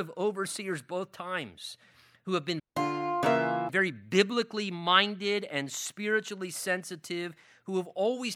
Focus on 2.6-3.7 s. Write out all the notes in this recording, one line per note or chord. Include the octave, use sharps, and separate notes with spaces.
D3 F4
C#3 E3 A#3 F4 A#4 E5